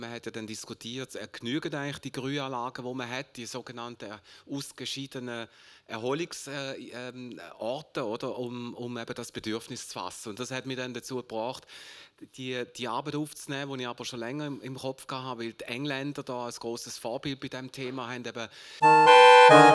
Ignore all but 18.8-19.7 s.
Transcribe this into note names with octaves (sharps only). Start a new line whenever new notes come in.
D#3 A5
B4 G5 A5 C6
D3 D#3 D#5 G#5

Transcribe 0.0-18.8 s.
Man hat ja dann diskutiert, äh, genügen eigentlich die Grünanlagen, die man hat, die sogenannten ausgeschiedenen Erholungsorte, ähm, oder, um, um eben das Bedürfnis zu fassen. Und das hat mich dann dazu gebracht, die, die Arbeit aufzunehmen, die ich aber schon länger im, im Kopf hatte, weil die Engländer da ein großes Vorbild bei diesem Thema haben, eben